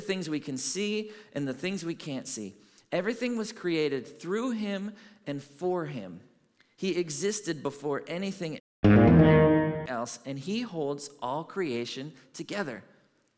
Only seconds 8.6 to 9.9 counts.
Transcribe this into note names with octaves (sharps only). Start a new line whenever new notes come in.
G#2
A#2
E2
D#3